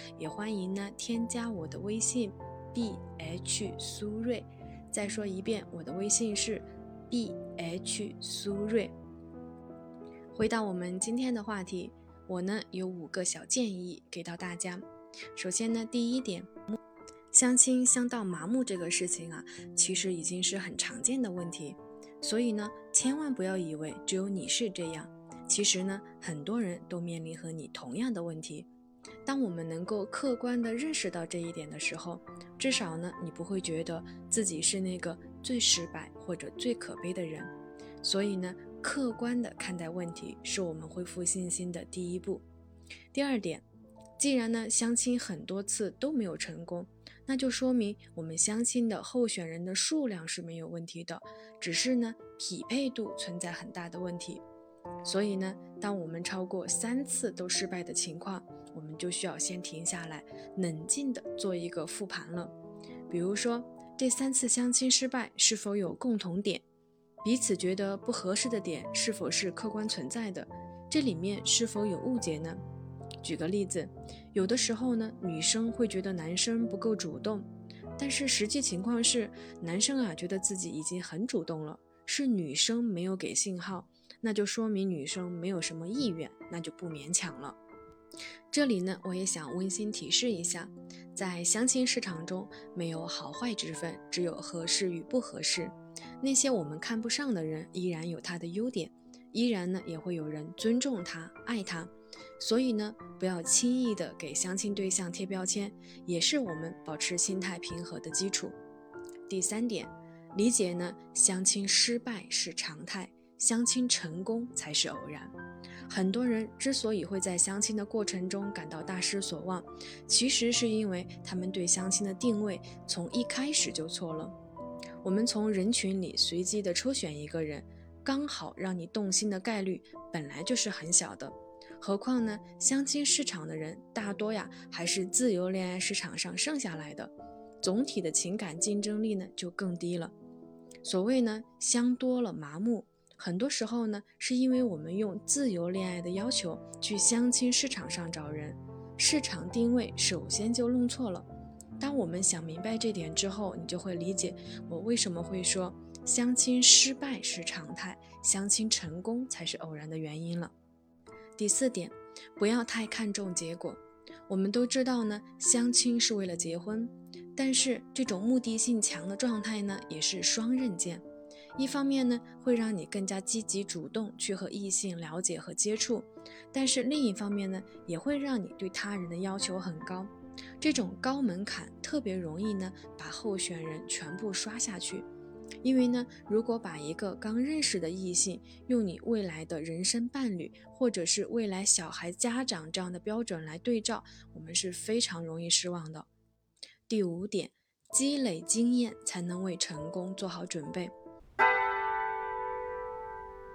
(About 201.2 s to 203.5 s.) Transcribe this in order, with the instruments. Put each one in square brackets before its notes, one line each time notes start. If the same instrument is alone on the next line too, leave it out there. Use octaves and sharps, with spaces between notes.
[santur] G4 A4 B4 F#5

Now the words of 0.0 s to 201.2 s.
也欢迎呢添加我的微信 b h 苏瑞。再说一遍，我的微信是 b h 苏瑞。回到我们今天的话题，我呢有五个小建议给到大家。首先呢，第一点。相亲相到麻木这个事情啊，其实已经是很常见的问题，所以呢，千万不要以为只有你是这样。其实呢，很多人都面临和你同样的问题。当我们能够客观地认识到这一点的时候，至少呢，你不会觉得自己是那个最失败或者最可悲的人。所以呢，客观地看待问题是我们恢复信心的第一步。第二点，既然呢，相亲很多次都没有成功。那就说明我们相亲的候选人的数量是没有问题的，只是呢匹配度存在很大的问题。所以呢，当我们超过三次都失败的情况，我们就需要先停下来，冷静的做一个复盘了。比如说，这三次相亲失败是否有共同点？彼此觉得不合适的点是否是客观存在的？这里面是否有误解呢？举个例子，有的时候呢，女生会觉得男生不够主动，但是实际情况是，男生啊觉得自己已经很主动了，是女生没有给信号，那就说明女生没有什么意愿，那就不勉强了。这里呢，我也想温馨提示一下，在相亲市场中没有好坏之分，只有合适与不合适。那些我们看不上的人，依然有他的优点，依然呢也会有人尊重他、爱他。所以呢，不要轻易的给相亲对象贴标签，也是我们保持心态平和的基础。第三点，理解呢，相亲失败是常态，相亲成功才是偶然。很多人之所以会在相亲的过程中感到大失所望，其实是因为他们对相亲的定位从一开始就错了。我们从人群里随机的抽选一个人，刚好让你动心的概率本来就是很小的。何况呢？相亲市场的人大多呀，还是自由恋爱市场上剩下来的，总体的情感竞争力呢就更低了。所谓呢，相多了麻木，很多时候呢，是因为我们用自由恋爱的要求去相亲市场上找人，市场定位首先就弄错了。当我们想明白这点之后，你就会理解我为什么会说相亲失败是常态，相亲成功才是偶然的原因了。第四点，不要太看重结果。我们都知道呢，相亲是为了结婚，但是这种目的性强的状态呢，也是双刃剑。一方面呢，会让你更加积极主动去和异性了解和接触，但是另一方面呢，也会让你对他人的要求很高。这种高门槛特别容易呢，把候选人全部刷下去。因为呢，如果把一个刚认识的异性用你未来的人生伴侣，或者是未来小孩家长这样的标准来对照，我们是非常容易失望的。第五点，积累经验才能为成功做好准备。